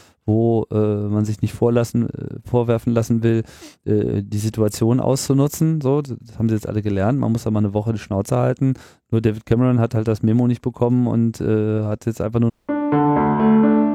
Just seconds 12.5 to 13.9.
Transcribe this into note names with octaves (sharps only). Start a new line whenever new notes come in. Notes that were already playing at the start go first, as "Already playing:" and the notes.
D4
D3
D2
A3
D4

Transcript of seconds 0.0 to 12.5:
wo äh, man sich nicht vorlassen, äh, vorwerfen lassen will, äh, die Situation auszunutzen. So, das haben sie jetzt alle gelernt. Man muss da mal eine Woche die Schnauze halten. Nur David Cameron hat halt das Memo nicht bekommen und äh, hat jetzt einfach nur